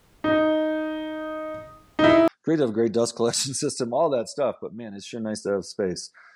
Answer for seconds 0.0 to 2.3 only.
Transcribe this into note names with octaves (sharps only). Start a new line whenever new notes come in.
D#4
D#4
E4